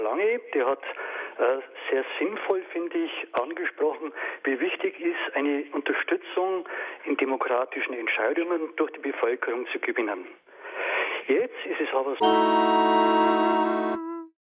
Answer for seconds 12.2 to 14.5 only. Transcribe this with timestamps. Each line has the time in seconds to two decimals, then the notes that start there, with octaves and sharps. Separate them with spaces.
12.21 A3 D#4 E4 F#4 A4 F#5 A#5 G7